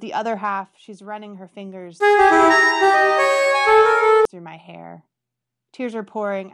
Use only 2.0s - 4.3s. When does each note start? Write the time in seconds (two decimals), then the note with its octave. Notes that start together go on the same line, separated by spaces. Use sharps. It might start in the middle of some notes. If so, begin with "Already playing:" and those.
2.01 G#4
2.18 G4
2.31 E4
2.50 A#5
2.82 G4
2.94 D#5
3.18 C#5
3.54 G#5
3.67 A4
3.85 A#4
4.01 A4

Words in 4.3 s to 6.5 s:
through my hair. Tears are pouring